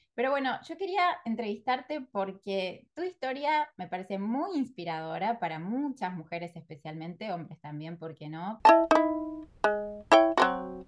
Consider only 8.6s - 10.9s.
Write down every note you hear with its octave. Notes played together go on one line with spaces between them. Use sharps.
E4 D#5 A5
D#4 E4
G#3
E4 C#5 G5
F#3 C4 F#4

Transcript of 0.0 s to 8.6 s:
Pero bueno, yo quería entrevistarte porque tu historia me parece muy inspiradora para muchas mujeres, especialmente hombres también, ¿por qué no?